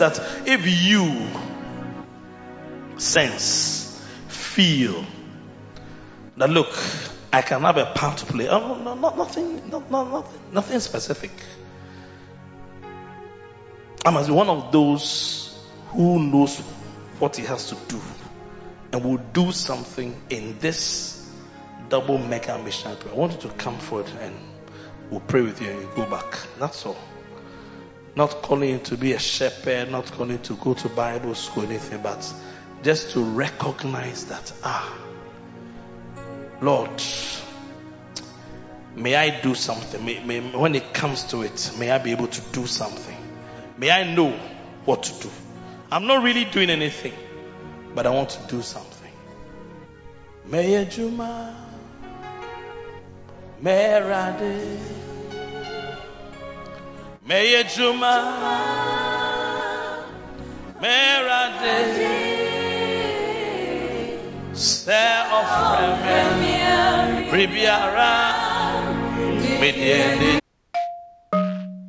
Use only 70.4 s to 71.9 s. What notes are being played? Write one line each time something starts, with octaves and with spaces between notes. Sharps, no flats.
F5
F#3